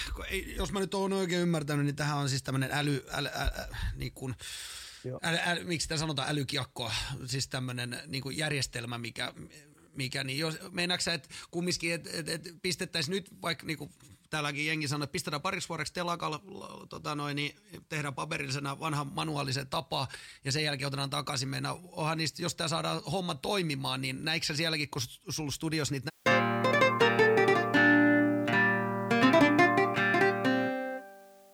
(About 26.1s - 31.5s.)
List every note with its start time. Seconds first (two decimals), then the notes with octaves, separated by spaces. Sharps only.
26.26 A#2 G3 C5
26.64 C5
26.73 D5
26.81 C5
27.00 A#2 G3 A#4
27.19 A4
27.37 G4
27.48 G4
27.55 F4
27.74 A#2 G3 D4
28.48 A#2
28.53 G3
29.11 A#3
29.21 A#2 G3 C4
29.33 E4
29.41 D4
29.59 F4
29.77 G4
29.96 A#2 G3
30.14 F4
30.21 G4
30.45 C4